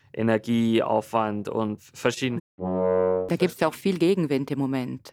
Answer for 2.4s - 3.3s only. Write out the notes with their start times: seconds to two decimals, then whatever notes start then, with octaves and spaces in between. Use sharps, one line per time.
2.60 F#2